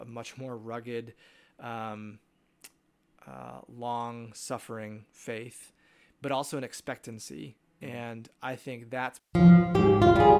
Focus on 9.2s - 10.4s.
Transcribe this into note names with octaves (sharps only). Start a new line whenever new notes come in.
F3
G#2 G4
F4
G3 G#4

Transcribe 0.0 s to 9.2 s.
much more rugged, um, uh, long suffering faith, but also an expectancy. And I think that's